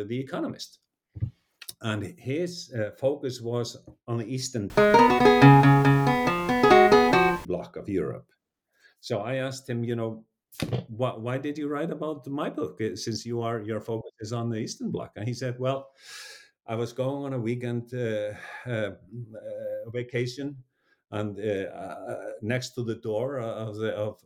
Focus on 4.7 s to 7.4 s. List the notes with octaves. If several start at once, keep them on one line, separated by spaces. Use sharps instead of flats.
G#3
B3 A#4
F#4
B3 G#4
C#3
C#3
C#3
B3
F3
B3
G#4
G#3 F#4
B3 G#4
F3 F#4